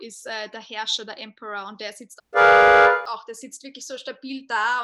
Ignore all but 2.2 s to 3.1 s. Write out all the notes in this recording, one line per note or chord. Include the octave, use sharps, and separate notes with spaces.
G#4 A#4 B4 D5 F5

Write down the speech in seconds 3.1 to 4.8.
auch, der sitzt wirklich so stabil da